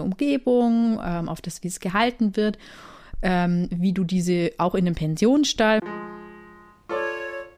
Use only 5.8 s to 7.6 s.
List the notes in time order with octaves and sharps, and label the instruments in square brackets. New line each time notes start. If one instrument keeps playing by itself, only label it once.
[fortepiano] F3 G#3
[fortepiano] F4 A4 D5 [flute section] C#5